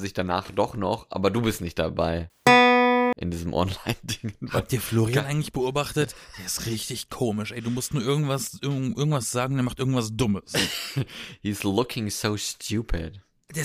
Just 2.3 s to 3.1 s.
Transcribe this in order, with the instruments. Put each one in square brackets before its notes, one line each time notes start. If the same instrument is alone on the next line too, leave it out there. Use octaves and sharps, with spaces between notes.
[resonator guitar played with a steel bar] B3